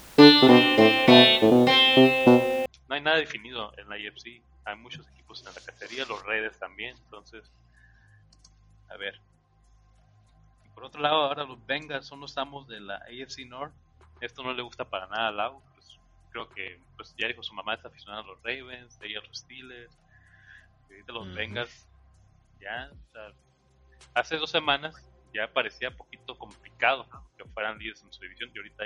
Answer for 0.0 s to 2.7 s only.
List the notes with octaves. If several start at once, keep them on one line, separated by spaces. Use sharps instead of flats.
D3 D4
C3
B2 C4
A2 C4
B2 A3
A2
B2
C4
C3
B2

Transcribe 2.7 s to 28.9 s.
No hay nada definido en la IFC. Hay muchos equipos en la cacería, los Raiders también. Entonces, a ver. Y por otro lado, ahora los Bengals son los amos de la AFC North. Esto no le gusta para nada a Lau. Pues, creo que pues ya dijo su mamá está aficionada a los Ravens, ella a los Steelers. Y ahorita los Bengals, ya, o sea, hace dos semanas ya parecía poquito complicado que fueran líderes en su división y ahorita